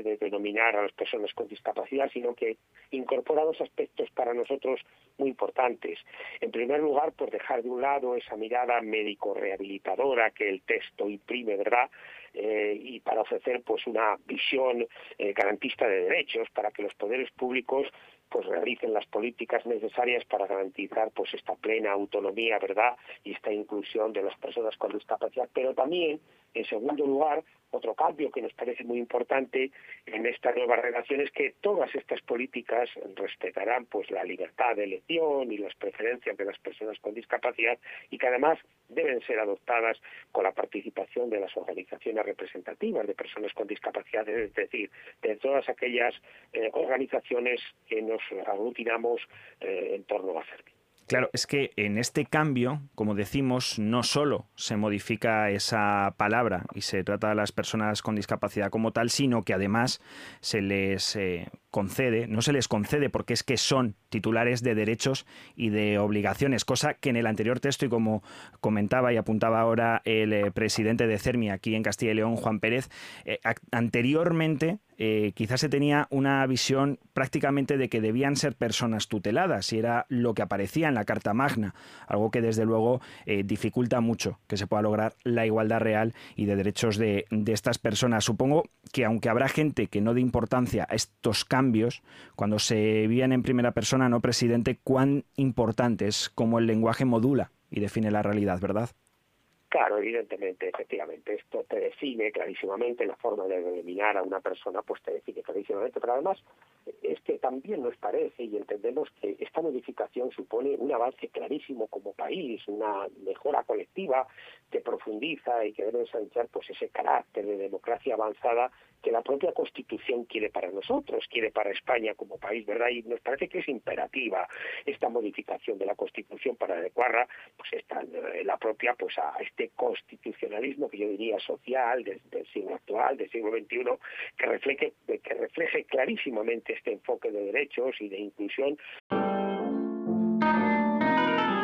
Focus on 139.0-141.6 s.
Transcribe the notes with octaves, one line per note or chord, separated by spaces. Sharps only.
G3 G#3 B3 E4 A4
A3 C#4 F4
A2 F3 A3
D#4
A2 F#3 A#3 D4
C3 F3 A#3 D#4
B4
A#4
A4
G3 G#4